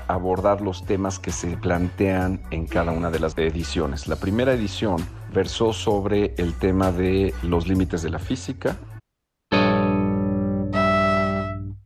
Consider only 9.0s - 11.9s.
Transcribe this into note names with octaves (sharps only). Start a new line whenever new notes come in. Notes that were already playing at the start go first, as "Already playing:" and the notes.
A#1 G2 G3 A4 C#5 D#5
G3 E5